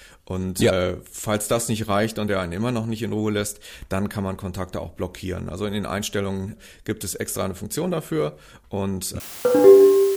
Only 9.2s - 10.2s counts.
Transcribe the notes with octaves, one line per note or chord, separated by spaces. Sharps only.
B4
D4
G4